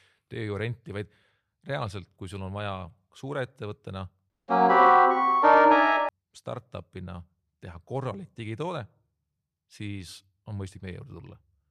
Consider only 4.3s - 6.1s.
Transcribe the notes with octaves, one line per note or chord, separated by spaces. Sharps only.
F#3 A#3 C#4
C4 F#4 G4 B5
C#6
D4 D#4 A#4 D5
D5 E5 G#5 A#5